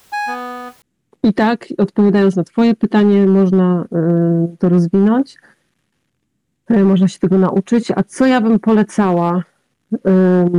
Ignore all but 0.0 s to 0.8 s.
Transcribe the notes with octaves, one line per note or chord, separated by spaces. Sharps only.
G#5
B3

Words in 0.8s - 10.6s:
I tak, odpowiadając na Twoje pytanie, można y, to rozwinąć, y, można się tego nauczyć. A co ja bym polecała?